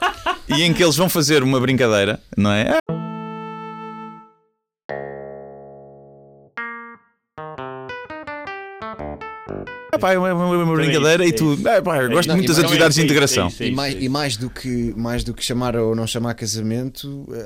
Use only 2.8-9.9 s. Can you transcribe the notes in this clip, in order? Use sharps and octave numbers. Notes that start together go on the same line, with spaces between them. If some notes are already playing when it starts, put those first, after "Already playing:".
E3 A3 A4
C#2
A#3
D#3
C3
B4
D#4
D4
G4
A3
D2
A4
G1
B4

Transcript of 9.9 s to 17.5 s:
Ah, pá, é uma, uma- uma Então é brincadeira isso, e tu, ah, pá, eu gosto Não, muito das atividades de é isso, é integração. isso, E mais, e mais do que, mais do que chamar ou não chamar casamento,